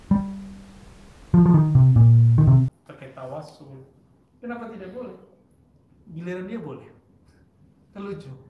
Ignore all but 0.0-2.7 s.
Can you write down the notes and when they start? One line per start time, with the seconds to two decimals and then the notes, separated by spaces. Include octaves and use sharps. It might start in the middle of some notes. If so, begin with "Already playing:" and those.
0.11 G3
1.34 F3
1.46 F3
1.54 D#3
1.75 C3
1.96 A#2
2.38 D#3
2.47 C3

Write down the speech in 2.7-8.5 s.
pakai tawassul kenapa tidak boleh giliran dia boleh terlucu